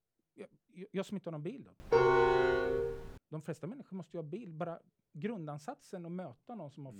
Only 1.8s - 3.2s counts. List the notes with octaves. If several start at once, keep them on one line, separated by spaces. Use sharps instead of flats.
C3 F#4 A#4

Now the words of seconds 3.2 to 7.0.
de flesta människor måste ju ha bil. Bara grundansatsen att möta någon som har Mm.